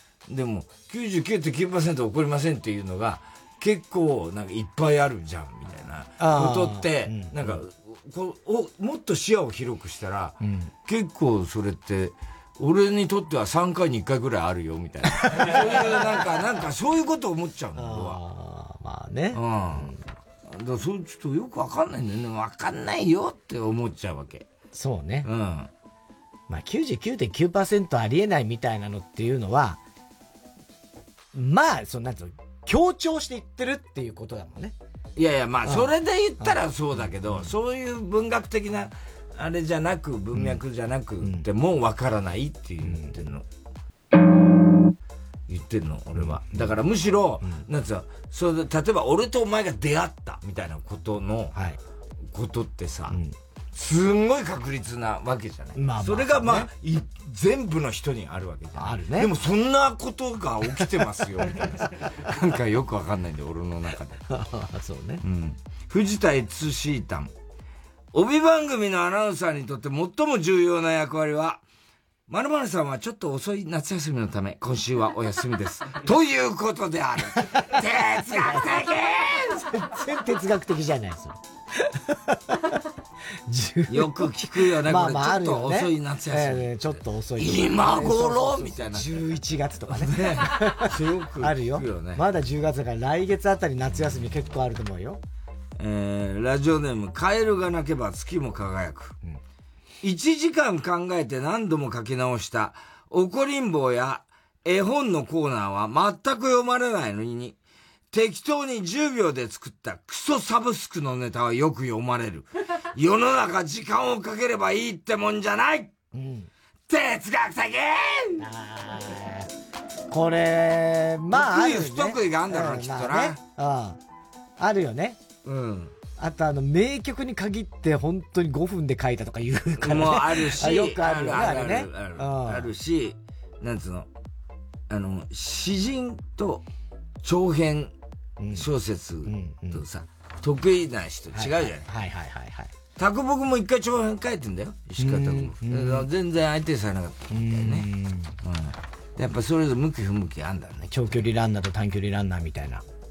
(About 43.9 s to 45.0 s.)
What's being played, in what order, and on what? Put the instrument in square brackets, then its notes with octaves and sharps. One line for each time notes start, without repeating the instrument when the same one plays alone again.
[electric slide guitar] G2 F3 D#4 C#5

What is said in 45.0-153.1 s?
言ってんの、俺は。だからむしろ、なんつうの、それで、例えば俺とお前が出会ったみたいなことの、ことってさ、すんごい確率なわけじゃない。まあまあそれがまあ、そうい全部の人にあるわけじゃない。あるねでもそんなことが起きてますよ、 みたいなさ。なんかよくわかんないんだよ、俺の中で。そうね。うん。藤田悦シータン。帯番組のアナウンサーにとって最も重要な役割は、〇〇さんはちょっと遅い夏休みのため、今週はお休みです。ということである。哲学的全然哲学的じゃないですよ。よく聞くよね、まあ。まあ。ちょっと遅い夏休み。ええちょっと遅い。今頃？みたいな11月とかね。よくあるよ。まだ10月だから来月あたり夏休み結構あると思うよ。えー、ラジオネーム、カエルが鳴けば月も輝く。1時間考えて何度も書き直した、怒りん坊や絵本のコーナーは全く読まれないのに、適当に10秒で作ったクソサブスクのネタはよく読まれる。世の中時間をかければいいってもんじゃない、哲学的これ、まあ、あるよね不得意があんだろうなうんきっとなまあねうん。あるよね。うん。あとあの、名曲に限って本当に5分で書いたとか言うから、ね。もうあるし、 よくあるよね、あれね。あるし、なんつうの、あの、詩人と長編小説とさ、得意な人違うじゃない？はいはいはいはい。卓木も一回長編書いてんだよ。石川卓木。全然相手されなかったみたいね。うん。やっぱそれぞれ向き不向きあんだね。長距離ランナーと短距離ランナーみたいな。